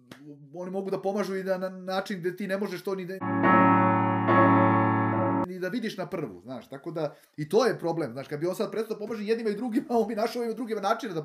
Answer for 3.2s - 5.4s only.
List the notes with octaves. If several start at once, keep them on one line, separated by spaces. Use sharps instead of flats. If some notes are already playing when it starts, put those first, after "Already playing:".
Already playing: A2 F#3 C#4
A2 F#3 C#4
A2 F#3 C#4
A2 F#3 C#4